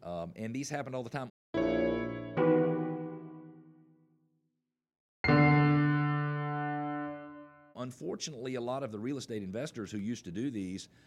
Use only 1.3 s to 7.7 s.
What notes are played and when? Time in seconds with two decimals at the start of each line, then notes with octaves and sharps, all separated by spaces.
1.54 A#1 E4 C#5
2.37 D#3 E3 B3 F#4 G4 B4
5.24 D3 C7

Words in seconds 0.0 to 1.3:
Um, and these happen all the time.